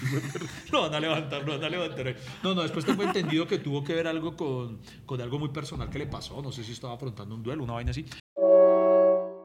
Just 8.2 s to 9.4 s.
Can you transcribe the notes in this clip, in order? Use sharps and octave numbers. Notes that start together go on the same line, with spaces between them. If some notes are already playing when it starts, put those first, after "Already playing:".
F#3 E4 G4 C#5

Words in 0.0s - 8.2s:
No, van a levantar, no van a levantar. No, no, después tengo entendido que tuvo que ver algo con, con algo muy personal que le pasó. No sé si estaba afrontando un duelo, una vaina así.